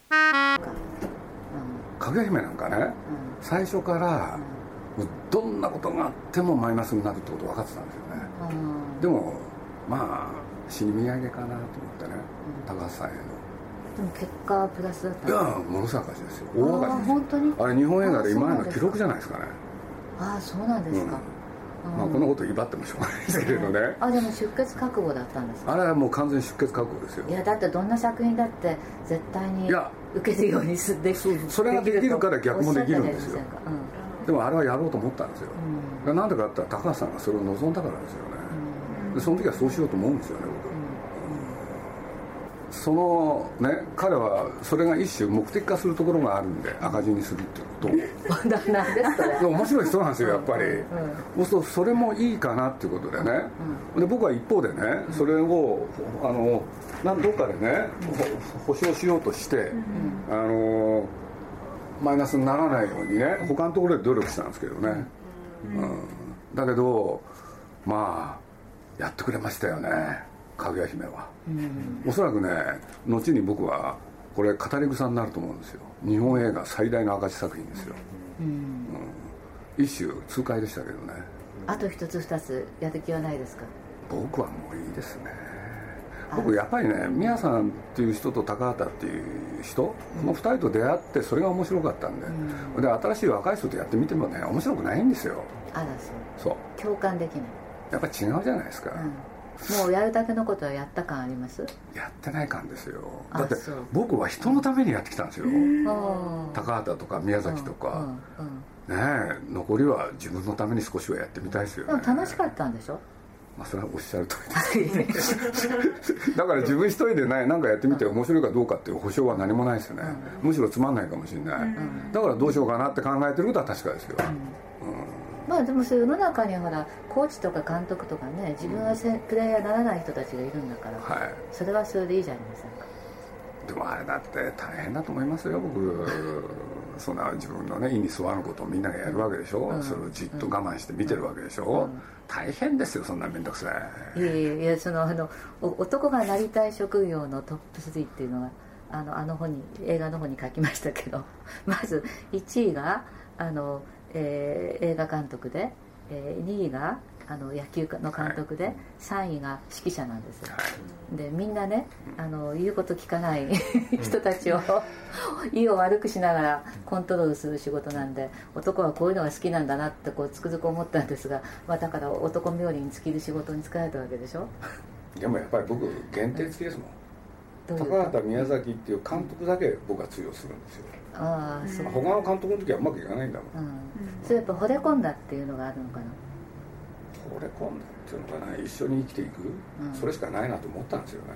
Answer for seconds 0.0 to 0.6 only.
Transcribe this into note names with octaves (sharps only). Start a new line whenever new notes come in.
D#4
C#4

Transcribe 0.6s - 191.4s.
うん、かぐや姫なんかね、うん、最初から、うん、どんなことがあってもマイナスになるってこと分かってたんですよね、うん、でもまあ死に土産かなと思ってね、高橋さんへの。でも結果プラスだったいやものすごい赤字ですよ。大赤字です本当に？あれ日本映画で今までの記録じゃないですかね。ああそうなんですか、まあ、このこと威張ってもしょうがないですけれどね、あでも出血覚悟だったんですあれはもう完全に出血覚悟ですよ。いやだってどんな作品だって絶対に受けるようにすでそそれができるから逆もできるんですよ、うん、でもあれはやろうと思ったんですよ、うん、なんでかって言ったら高橋さんがそれを望んだからですよね、うん、でその時はそうしようと思うんですよね僕そのね彼はそれが一種目的化するところがあるんで赤字にするってことなんですそれ。面白い人なんですよやっぱり、うん、そうするとそれもいいかなっていうことでね、うん、で僕は一方でねそれをあの何どっかでね保証しようとして、あのマイナスにならないようにね他のところで努力したんですけどね、うん。だけどまあやってくれましたよねかぐや姫は、うん、おそらくね後に僕はこれ語り草になると思うんですよ。日本映画最大の赤字作品ですよ、うん、うん、一種痛快でしたけどね。あと一つ二つやる気はないですか？僕はもういいですね。僕やっぱりね宮さんっていう人と高畑っていう人、この2人と出会ってそれが面白かったんで、うん、で新しい若い人とやってみてもね面白くないんですよ。あらそう。そう。共感できない。やっぱ違うじゃないですか、うんもうやるだけのことはやった感あります？やってない感ですよ。だって僕は人のためにやってきたんですよ。高畑とか宮崎とか、ねえ残りは自分のために少しはやってみたいですよ、ね、でも楽しかったんでしょ？まあそれはおっしゃる通りです。だから自分一人でね何かやってみて面白いかどうかっていう保証は何もないですよね、むしろつまんないかもしれない、だからどうしようかなって考えてることは確かですよ、うんまあでもそ世の中にはほらコーチとか監督とかね自分はプレイヤーにならない人たちがいるんだから、はい、それはそれでいいじゃありませんか？でもあれだって大変だと思いますよ僕。そんな自分のね意に沿わぬことをみんながやるわけでしょ、うん、それをじっと我慢して見てるわけでしょ、うん、大変ですよそんな面倒くさい。いやいやいやそのあの 男がなりたい職業のトップ3っていうのは あのあの本に映画の方に書きましたけど まず1位が あのえー、映画監督で、えー、2位があの野球の監督で、はい、3位が指揮者なんですよ、は い、でみんなねあの言うこと聞かない人たちを意を悪くしながらコントロールする仕事なんで男はこういうのが好きなんだなってこうつくづく思ったんですが、まあ、だから男冥利に尽きる仕事に就かれたわけでしょ。でもやっぱり僕限定付きですもん高畑宮崎っていう監督だけ僕は通用するんですよ。ああそう。他の監督の時はうまくいかないんだもん、うん、それやっぱ惚れ込んだっていうのがあるのかな？惚れ込んだっていうのかな？一緒に生きていく、うん、それしかないなと思ったんですよね。